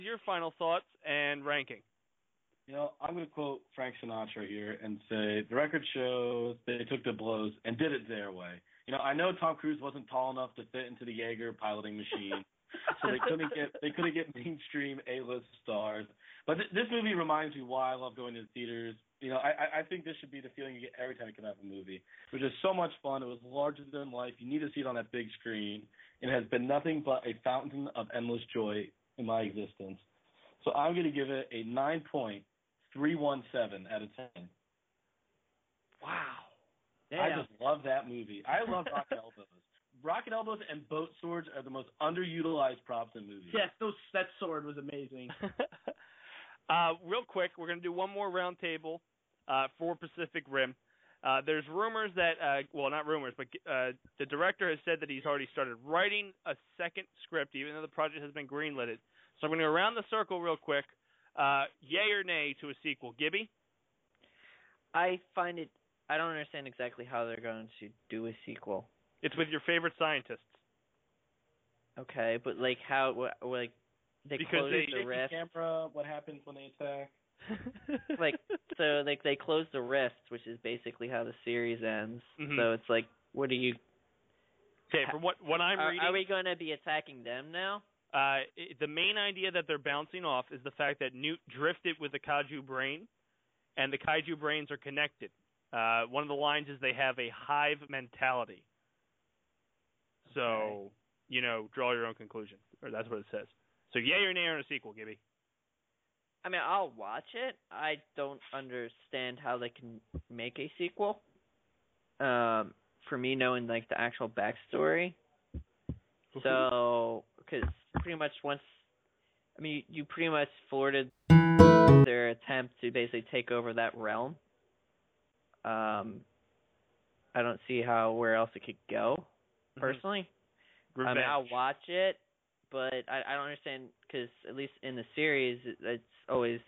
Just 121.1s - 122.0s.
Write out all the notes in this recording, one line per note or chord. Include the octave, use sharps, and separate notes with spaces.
E3
A3 E4 B4
C#3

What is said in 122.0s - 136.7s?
their attempt to basically take over that realm. Um, I don't see how where else it could go. Personally, I mean, I'll watch it, but I, I don't understand because at least in the series, it, it's always